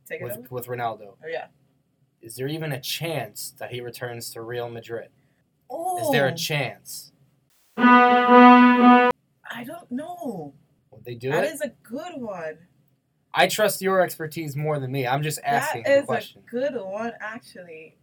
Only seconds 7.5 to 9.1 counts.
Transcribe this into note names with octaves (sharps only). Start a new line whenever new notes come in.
B3
B3
B3